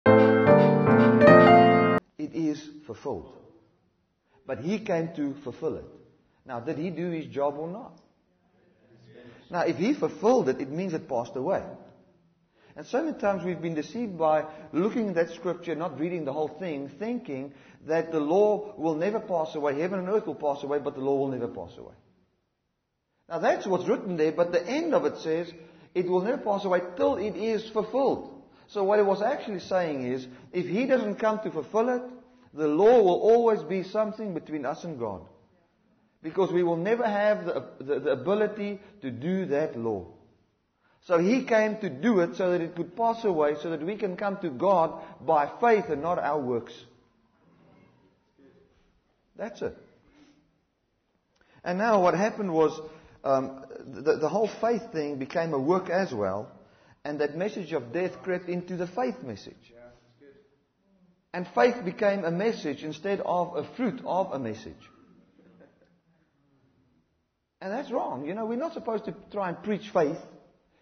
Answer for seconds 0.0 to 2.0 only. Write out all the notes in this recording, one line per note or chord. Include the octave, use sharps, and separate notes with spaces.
A2 A3 C4 C5
D3 G3 A#3 D5
A#2 A3 C4
D5
A#2 F3 A3 C4 D#5
F5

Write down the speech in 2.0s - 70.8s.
it is fulfilled. But he came to fulfill it. Now, did he do his job or not? Now, if he fulfilled it, it means it passed away. And so many times we've been deceived by looking at that scripture, not reading the whole thing, thinking that the law will never pass away. Heaven and earth will pass away, but the law will never pass away. Now that's what's written there, but the end of it says, it will never pass away till it is fulfilled. So what it was actually saying is, if He doesn't come to fulfill it, the law will always be something between us and God. Because we will never have the, the, the ability to do that law. So he came to do it so that it could pass away, so that we can come to God by faith and not our works. That's it. And now what happened was um, the, the whole faith thing became a work as well, and that message of death crept into the faith message. And faith became a message instead of a fruit of a message. And that's wrong. You know, we're not supposed to try and preach faith.